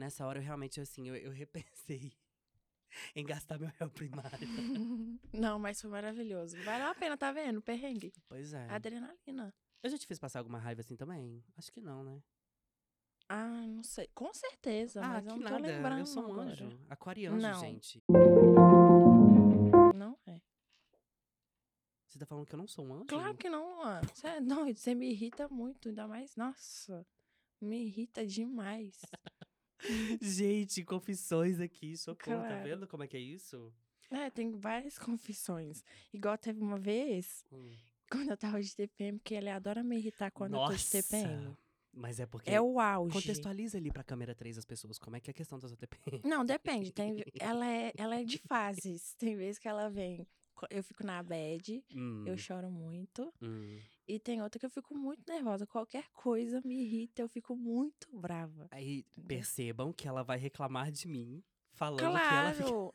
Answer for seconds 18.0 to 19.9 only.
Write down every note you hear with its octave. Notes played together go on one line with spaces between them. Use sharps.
F3
C5
F3
A#4
F3
F3 F4
F3
F3
A#2
G#2
G#2
G#2
F4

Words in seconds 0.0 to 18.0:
Nessa hora eu realmente, assim, eu, eu repensei em gastar meu réu primário. Não, mas foi maravilhoso. Valeu a pena, tá vendo? Perrengue. Pois é. Adrenalina. Eu já te fiz passar alguma raiva assim também? Acho que não, né? Ah, não sei. Com certeza, ah, mas eu não tô nada. lembrando Eu sou um agora. anjo. Aquariano, não, gente.